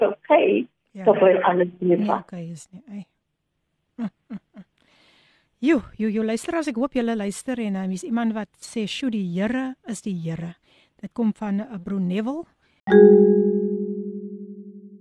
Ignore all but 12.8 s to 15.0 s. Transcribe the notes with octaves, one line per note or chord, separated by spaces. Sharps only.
G3 G#3 F#4 G#4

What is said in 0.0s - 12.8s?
okay, Ja. terwyl alles nie Nee, was. okay is nie. Ai. Jo, jo, jo luister as ek hoop julle luister en nou is iemand wat sê, "Sjoe, die Here is die Here." Dit kom van 'n uh, Bronewel